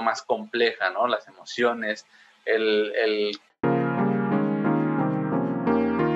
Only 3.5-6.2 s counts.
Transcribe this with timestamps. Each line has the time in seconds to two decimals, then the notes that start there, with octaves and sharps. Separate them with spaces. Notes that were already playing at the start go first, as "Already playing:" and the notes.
3.63 C#3 F3 A#3 F4 A#4
3.97 C#3 G3 A#3
4.31 D#3 G#3 C#4
4.64 D#3 A#3 C#4 F4 G#4
4.98 C3 D#3 G3 C4 G4
5.32 C3 F3 A#3 C#4
5.66 D#2 D#3 A#3 C#4 G4
5.99 D#3 A#3 F4 A#4